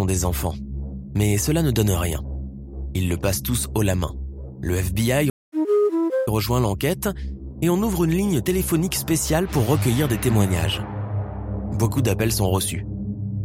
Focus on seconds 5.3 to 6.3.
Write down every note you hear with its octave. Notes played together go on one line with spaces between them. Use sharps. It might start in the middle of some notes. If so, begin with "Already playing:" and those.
D#4
G#4
E4
C5